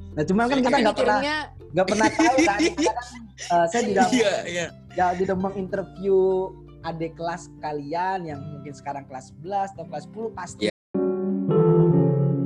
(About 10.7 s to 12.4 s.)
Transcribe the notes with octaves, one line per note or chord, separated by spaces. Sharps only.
G3 C#4 F#4
D#3 E3 F4 G4 A4
C#3 F3 C#4